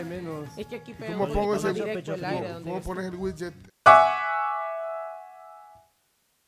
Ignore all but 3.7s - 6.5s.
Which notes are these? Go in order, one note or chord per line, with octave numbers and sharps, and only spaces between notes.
E5 F#5 G#5 C#6 D6 F#6